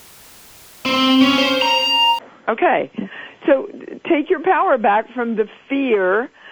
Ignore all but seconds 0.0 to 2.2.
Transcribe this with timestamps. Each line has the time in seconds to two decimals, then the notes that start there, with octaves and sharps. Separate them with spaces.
0.86 C4
1.22 C#4
1.38 C5
1.62 A#5